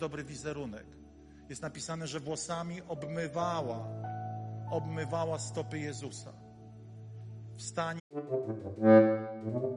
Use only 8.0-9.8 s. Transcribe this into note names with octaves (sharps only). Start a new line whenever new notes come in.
D3
C3
A2
G2
A2
A2
B2
C3